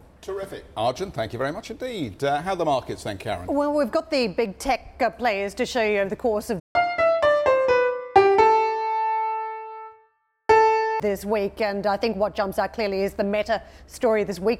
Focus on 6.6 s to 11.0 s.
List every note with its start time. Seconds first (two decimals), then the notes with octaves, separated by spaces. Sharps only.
6.75 F5
6.98 E5
7.22 D5
7.46 C5
7.68 B4
8.16 G4
8.38 A4
10.49 A4